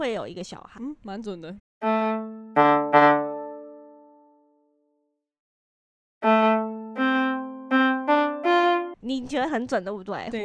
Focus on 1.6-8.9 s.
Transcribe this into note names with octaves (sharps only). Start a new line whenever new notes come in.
A3
D3
D3
A3
C4
C4
D4
F4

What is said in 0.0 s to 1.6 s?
会有一个小孩，嗯，蛮准的。